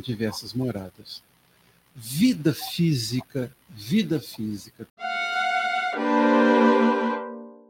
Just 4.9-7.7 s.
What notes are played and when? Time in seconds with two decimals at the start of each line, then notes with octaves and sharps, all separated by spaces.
5.01 F5 F#5
5.96 A#3 D4 G4 B4 C5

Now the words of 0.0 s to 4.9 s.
diversas moradas. Vida física, vida física,